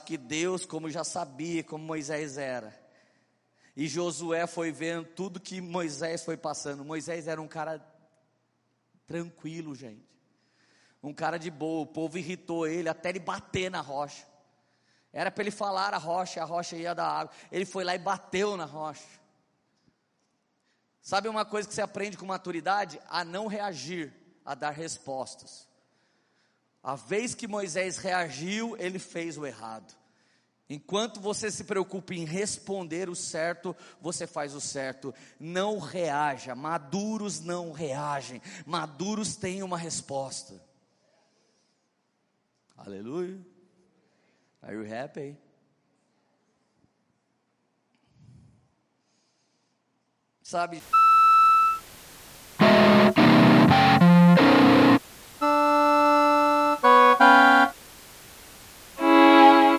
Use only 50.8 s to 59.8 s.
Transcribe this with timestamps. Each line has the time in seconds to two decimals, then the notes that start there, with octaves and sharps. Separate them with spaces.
50.94 E6
52.61 G#3 A3 F#4 D#5 E5
53.18 C3 E3 G3 A#3 D#4 E4
53.68 F#2 C#3 A3 G5
54.01 F3
54.37 B3 C#4 D#4 A4 A#4 C5
55.42 D4 E6
56.84 B3 B4 C#5 C#6
57.20 B3 C#4 B4 F5 G5
59.01 C#4 E4 G#4